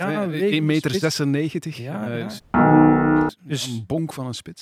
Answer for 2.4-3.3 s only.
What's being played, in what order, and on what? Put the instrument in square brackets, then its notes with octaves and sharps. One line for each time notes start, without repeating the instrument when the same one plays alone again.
[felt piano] B1 D#3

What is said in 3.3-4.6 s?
Dus- Een bonk van een spits.